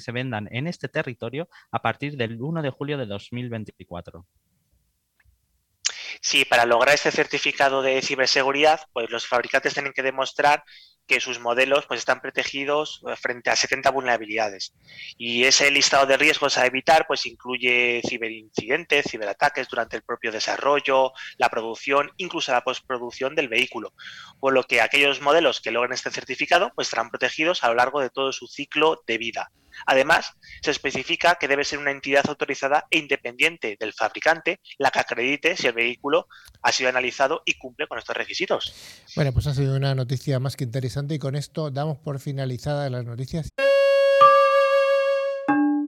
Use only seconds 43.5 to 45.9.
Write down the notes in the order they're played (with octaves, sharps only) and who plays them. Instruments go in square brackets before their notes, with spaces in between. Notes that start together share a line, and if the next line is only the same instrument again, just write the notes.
[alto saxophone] C#5
[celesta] D6
D4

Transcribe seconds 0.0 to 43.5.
se vendan en este territorio a partir del 1 de julio de 2024. Sí, para lograr este certificado de ciberseguridad, pues los fabricantes tienen que demostrar que sus modelos pues, están protegidos frente a 70 vulnerabilidades. Y ese listado de riesgos a evitar pues, incluye ciberincidentes, ciberataques durante el propio desarrollo, la producción, incluso la postproducción del vehículo. Por lo que aquellos modelos que logren este certificado pues, estarán protegidos a lo largo de todo su ciclo de vida. Además, se especifica que debe ser una entidad autorizada e independiente del fabricante la que acredite si el vehículo ha sido analizado y cumple con estos requisitos. Bueno, pues ha sido una noticia más que interesante y con esto damos por finalizadas las noticias